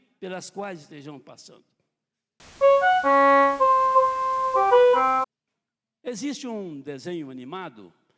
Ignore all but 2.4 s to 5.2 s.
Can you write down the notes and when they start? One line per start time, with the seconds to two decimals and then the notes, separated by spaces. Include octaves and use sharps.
2.62 C#5
2.83 F#5
3.05 C#4
3.60 C5
3.97 C5
4.56 G4
4.72 B4
4.96 C4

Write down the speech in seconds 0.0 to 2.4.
Pelas quais estejamos passando.